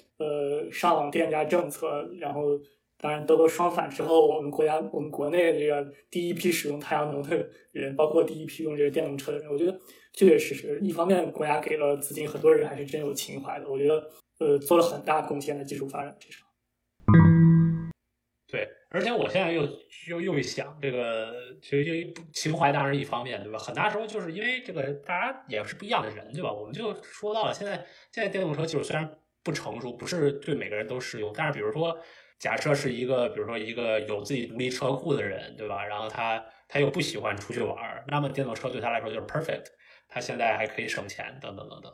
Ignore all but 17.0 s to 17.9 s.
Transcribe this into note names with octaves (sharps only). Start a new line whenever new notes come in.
G#2
E3
G2
E3